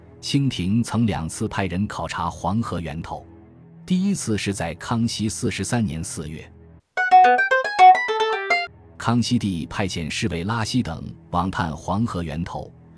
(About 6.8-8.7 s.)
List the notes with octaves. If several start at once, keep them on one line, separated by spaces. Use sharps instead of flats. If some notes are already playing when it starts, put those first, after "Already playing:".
F#5
F#4
B3
G5
C5
G#5
F#4
B5
A4
A4
G4
F5